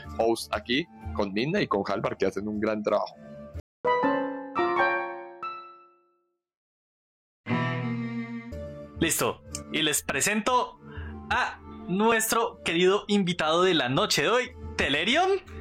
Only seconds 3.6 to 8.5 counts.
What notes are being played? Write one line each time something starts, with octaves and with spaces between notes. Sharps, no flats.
B4 D#5 B5
C#4 C5 A5
F4 A#5 D6 E6
C#5 G5 A5 A#5 C#6
E6
B2 E3
A#3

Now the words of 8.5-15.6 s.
Listo, y les presento a nuestro querido invitado de la noche de hoy, Telerion.